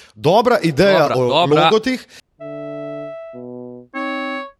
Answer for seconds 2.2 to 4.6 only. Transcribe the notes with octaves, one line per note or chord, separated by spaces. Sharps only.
D3 E5
B2
C4 D#4 C#5